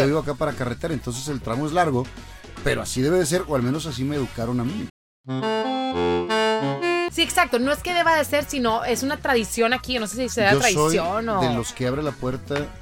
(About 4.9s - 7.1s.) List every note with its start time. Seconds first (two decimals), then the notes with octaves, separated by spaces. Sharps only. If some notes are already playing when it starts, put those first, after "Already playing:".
5.27 C3
5.42 A3
5.64 C4
5.94 F2
6.29 A3
6.61 C#3
6.80 F4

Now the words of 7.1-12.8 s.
Sí, exacto. No es que deba de ser, sino es una tradición aquí. No sé si sea yo soy tradición o. de los que abre la puerta,